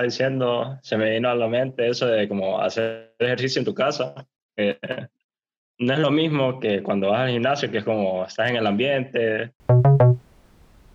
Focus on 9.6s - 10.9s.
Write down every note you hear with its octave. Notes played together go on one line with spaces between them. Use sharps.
B2
C#3
B2